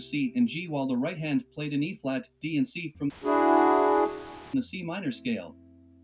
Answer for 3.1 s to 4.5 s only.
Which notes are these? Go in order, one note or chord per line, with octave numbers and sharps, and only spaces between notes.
D4 E4 F#4 G#4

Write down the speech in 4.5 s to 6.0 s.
the C minor scale.